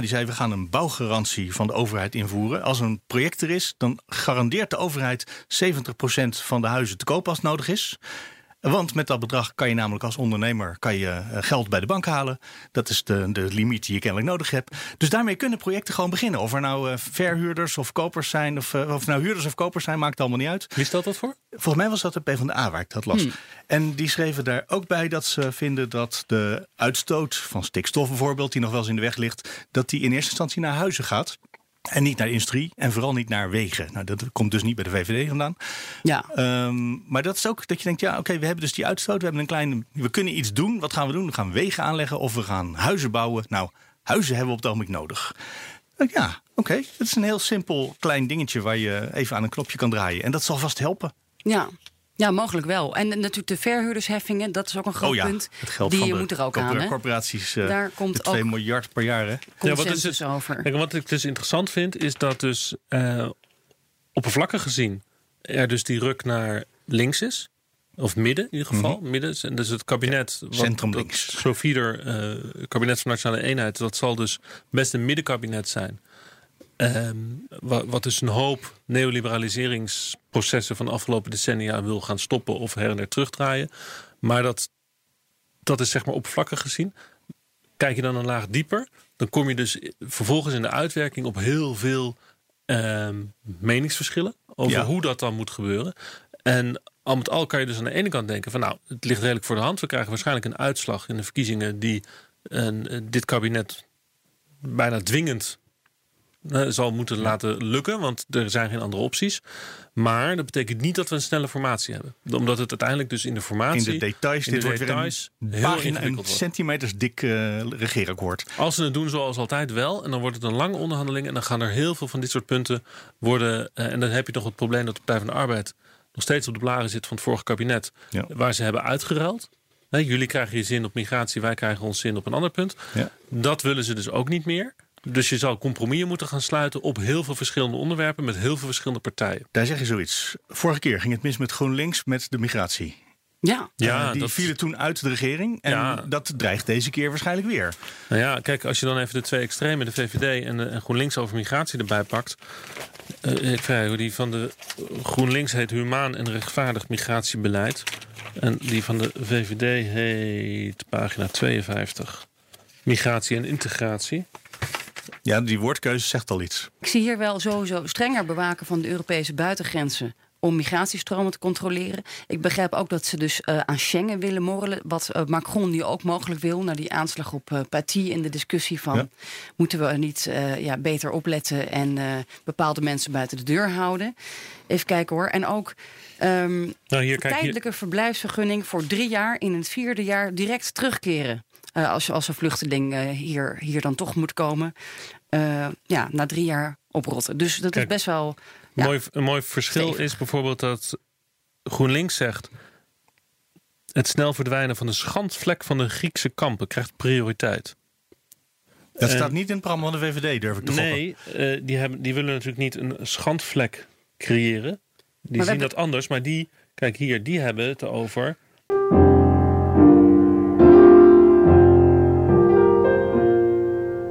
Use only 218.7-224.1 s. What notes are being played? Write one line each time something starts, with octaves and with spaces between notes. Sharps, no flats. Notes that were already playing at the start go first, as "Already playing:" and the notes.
Already playing: G4
F1 F2 D3 G3 C4
G2 D3 A#3 D4 F4
D2 D3 F3 C4 F4
G4
F4
F1 F2 F3 C4 F4
G2 F3 A#3 G4
G4
A#4
C5
A#2 A#3 F4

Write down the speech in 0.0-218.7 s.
Die zei, we gaan een bouwgarantie van de overheid invoeren. Als een project er is, dan garandeert de overheid 70% van de huizen te koop als het nodig is. Want met dat bedrag kan je namelijk als ondernemer kan je eh, geld bij de bank halen. Dat is de, de limiet die je kennelijk nodig hebt. Dus daarmee kunnen projecten gewoon beginnen. Of er nou eh, verhuurders of kopers zijn, of, eh, of nou huurders of kopers zijn, maakt allemaal niet uit. Wie stelt dat voor? Volgens mij was dat de PvdA waar ik dat las. En die schreven daar ook bij dat ze vinden dat de uitstoot van stikstof bijvoorbeeld, die nog wel eens in de weg ligt, dat die in eerste instantie naar huizen gaat. En niet naar industrie en vooral niet naar wegen. Nou, dat komt dus niet bij de VVD vandaan. Ja, Ehm, maar dat is ook dat je denkt, ja, oké, we hebben dus die uitstoot. We hebben een kleine. We kunnen iets doen. Wat gaan we doen? We gaan wegen aanleggen of we gaan huizen bouwen. Nou, huizen hebben we op het ogenblik nodig. Ja, oké. Het is een heel simpel klein dingetje waar je even aan een knopje kan draaien. En dat zal vast helpen. ja. Ja, mogelijk wel. En natuurlijk de verhuurdersheffingen, dat is ook een groot oh ja, punt. het geld die van de moet er ook aan. corporaties. eh, Daar komt de 2 ook miljard per jaar. Hè? Ja, wat is Consensus het? over. Kijk, wat ik dus interessant vind, is dat dus eh oppervlakkig gezien er dus die ruk naar links is. Of midden in ieder geval. Midden. En dus het kabinet. wat- Centrum links. Sofieder, eh kabinet van Nationale Eenheid, dat zal dus best een middenkabinet zijn. Ehm, wat, wat dus een hoop neoliberaliseringsprocessen van de afgelopen decennia wil gaan stoppen of her en der terugdraaien. Maar dat, dat is zeg maar oppervlakkig gezien. Kijk je dan een laag dieper, dan kom je dus vervolgens in de uitwerking op heel veel ehm, meningsverschillen over Ja. hoe dat dan moet gebeuren. En al met al kan je dus aan de ene kant denken van nou, het ligt redelijk voor de hand. We krijgen waarschijnlijk een uitslag in de verkiezingen die een, eh, dit kabinet bijna dwingend zal moeten laten lukken, want er zijn geen andere opties. Maar dat betekent niet dat we een snelle formatie hebben. Omdat het uiteindelijk dus in de formatie... In de details. in dit de wordt details weer een pagina, een centimeters dik eh, regeerakkoord. Als ze het doen zoals altijd wel, en dan wordt het een lange onderhandeling... en dan gaan er heel veel van dit soort punten worden... eh, en dan heb je nog het probleem dat de Partij van de Arbeid... nog steeds op de blaren zit van het vorige kabinet... Ja. waar ze hebben uitgeruild. Jullie krijgen je zin op migratie, wij krijgen ons zin op een ander punt. Ja. Dat willen ze dus ook niet meer. Dus je zal compromissen moeten gaan sluiten op heel veel verschillende onderwerpen... met heel veel verschillende partijen. Daar zeg je zoiets. Vorige keer ging het mis met GroenLinks met de migratie. Ja, Ja, Eh, die dat- vielen toen uit de regering. En Ja. dat dreigt deze keer waarschijnlijk weer. Nou ja, kijk, als je dan even de twee extremen, de VVD en, de, en GroenLinks over migratie erbij pakt. eh, ik vraag hoe die van de GroenLinks heet humaan en rechtvaardig migratiebeleid. En die van de VVD heet pagina 52. Migratie en integratie. Ja, die woordkeuze zegt al iets. ik zie hier wel sowieso strenger bewaken van de Europese buitengrenzen om migratiestromen te controleren. Ik begrijp ook dat ze dus eh, aan Schengen willen morrelen. Wat eh, Macron nu ook mogelijk wil. Na die aanslag op eh Paty in de discussie van... Ja. moeten we niet eh, ja, beter opletten en eh, bepaalde mensen buiten de deur houden. Even kijken hoor. En ook ehm, Nou, hier kijk tijdelijke verblijfsvergunning voor drie jaar... in het vierde jaar direct terugkeren. Eh, als, je als een vluchteling eh, hier, hier dan toch moet komen. eh, ja, na drie jaar oprotten. Dus dat Kijk, is best wel. Ja. Mooi, een mooi verschil Stevig. is bijvoorbeeld dat GroenLinks zegt... het snel verdwijnen van de schandvlek van de Griekse kampen krijgt prioriteit. Dat staat niet in het programma van de VVD, durf ik te. Nee, eh, die, hebben, die willen natuurlijk niet een schandvlek creëren. Die zien hebben- dat anders, maar die, kijk hier, die hebben het over